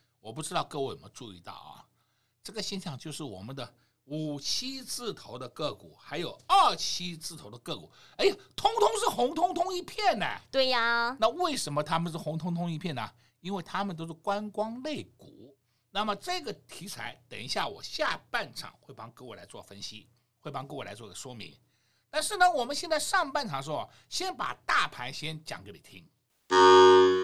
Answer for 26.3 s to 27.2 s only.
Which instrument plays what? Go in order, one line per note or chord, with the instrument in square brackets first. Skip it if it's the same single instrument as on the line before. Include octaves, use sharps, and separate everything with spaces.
[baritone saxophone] F#2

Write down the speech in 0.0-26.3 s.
我不知道各位有没有注意到啊？这个现象就是我们的五七字头的个股，还有二七字头的个股，哎呀，通通是红彤彤一片呢。对呀，那为什么他们是红彤彤一片呢？因为他们都是观光类股。那么这个题材，等一下我下半场会帮各位来做分析，会帮各位来做个说明。但是呢，我们现在上半场说，先把大盘先讲给你听。